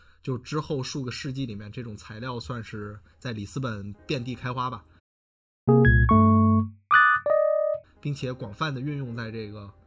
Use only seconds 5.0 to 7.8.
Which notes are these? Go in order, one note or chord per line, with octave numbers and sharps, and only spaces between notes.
C3 A#3 G#4
C2 A#2 G#6
G2 A3 C#6
D6 D#6 F#6 A6
D5 D#5